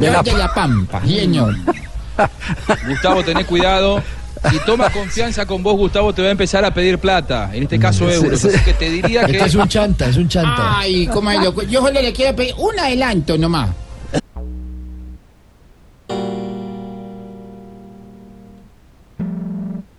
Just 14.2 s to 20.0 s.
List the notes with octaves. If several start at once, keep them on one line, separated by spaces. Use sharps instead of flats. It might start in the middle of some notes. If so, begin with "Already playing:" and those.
B1
A#2 G3 F#4
F3 G3 A3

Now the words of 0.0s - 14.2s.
Yo de La Pampa, señor. Gustavo, tenés cuidado. Si toma confianza con vos, Gustavo, te va a empezar a pedir plata. En este caso, euros. sí. Así que te diría que. Este es un chanta, es un chanta. Ay, cómo es loco. Yo solo le quiero pedir un adelanto nomás.